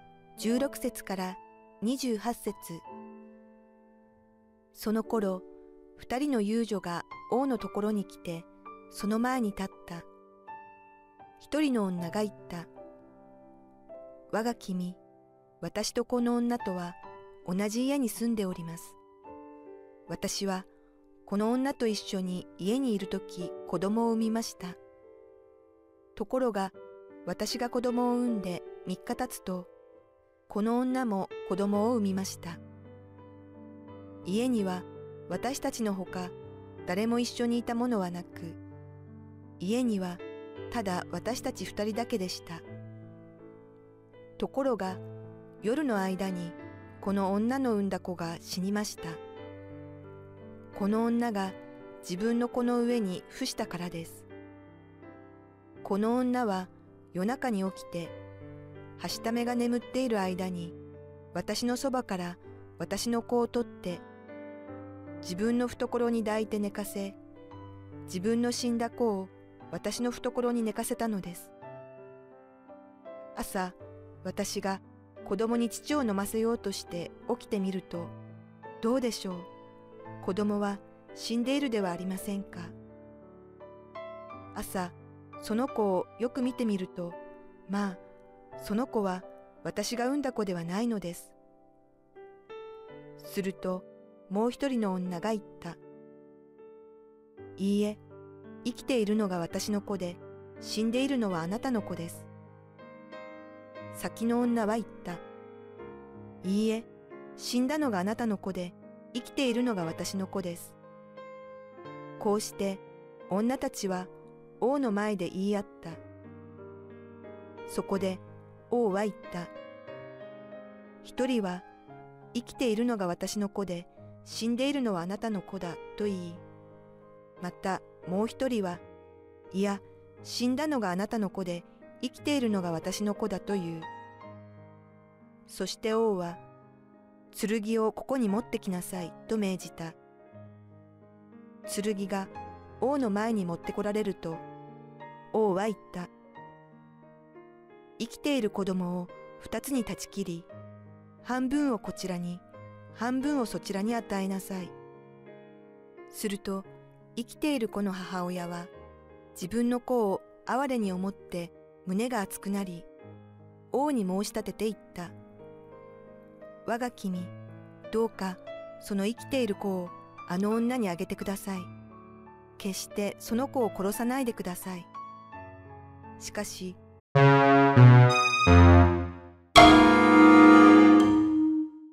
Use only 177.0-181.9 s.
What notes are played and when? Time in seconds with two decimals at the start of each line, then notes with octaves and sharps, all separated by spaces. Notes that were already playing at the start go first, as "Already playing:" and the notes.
177.15 C#3
177.76 B2
178.09 D#6
178.46 F2
179.56 G#2 A#3 B3 D#4 F4 F5 C#6